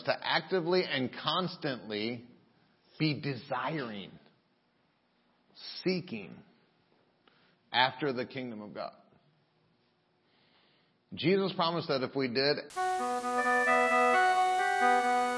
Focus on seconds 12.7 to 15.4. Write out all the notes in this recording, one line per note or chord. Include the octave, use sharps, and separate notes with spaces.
F#4
B3
B3
D5
B3
B3 E5
B3
F#4 F#5
F#4
G4
B3
B3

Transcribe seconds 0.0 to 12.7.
to actively and constantly be desiring, seeking after the kingdom of God. Jesus promised that if we did,